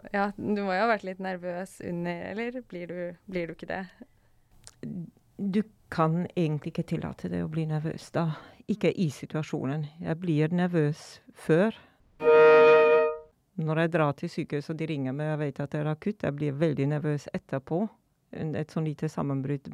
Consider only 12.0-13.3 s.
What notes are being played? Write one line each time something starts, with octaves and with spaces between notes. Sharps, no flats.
A#4 D#5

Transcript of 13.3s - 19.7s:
når jeg drar til sykehuset og de ringer meg og jeg vet at det er akutt, jeg blir veldig nervøs etterpå. Et sånn lite sammenbrudd.